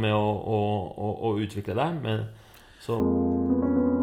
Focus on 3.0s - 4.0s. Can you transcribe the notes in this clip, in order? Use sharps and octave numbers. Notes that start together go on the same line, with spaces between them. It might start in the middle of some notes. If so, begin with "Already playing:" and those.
Already playing: F2 F3 G#3 A#3
B3
C#4
B3